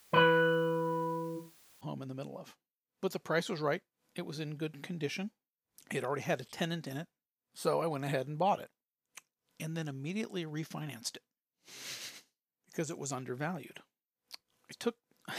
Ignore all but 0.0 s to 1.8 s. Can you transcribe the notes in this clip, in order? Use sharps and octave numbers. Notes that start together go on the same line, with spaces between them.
E3 B4